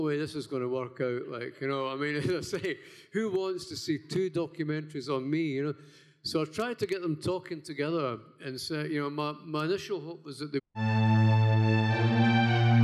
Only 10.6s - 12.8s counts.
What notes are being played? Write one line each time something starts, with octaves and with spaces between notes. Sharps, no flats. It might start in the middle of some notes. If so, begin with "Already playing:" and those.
A2 A5
A2
A5
A#2 G5
G5
A#2 F#5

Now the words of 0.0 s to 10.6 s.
way this is going to work out. Like, you know, I mean, as I say, who wants to see two documentaries on me, you know? So I tried to get them talking together and say, you know, my, my initial hope was that they